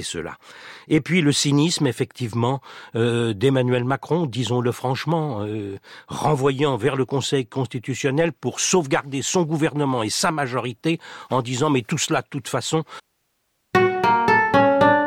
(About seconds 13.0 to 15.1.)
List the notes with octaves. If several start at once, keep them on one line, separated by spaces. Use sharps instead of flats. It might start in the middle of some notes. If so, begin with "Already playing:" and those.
F#4
A#3
A4
C#4
D4